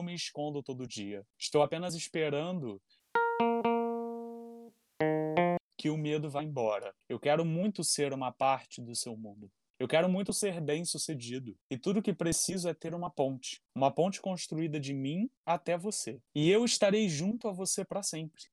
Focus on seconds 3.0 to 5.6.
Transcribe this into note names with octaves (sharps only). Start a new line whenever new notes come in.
A#4
A#3
A#3
D#3
F3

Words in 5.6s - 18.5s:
que o medo vá embora. Eu quero muito ser uma parte do seu mundo. Eu quero muito ser bem-sucedido. E tudo que preciso é ter uma ponte. Uma ponte construída de mim até você. E eu estarei junto a você para sempre.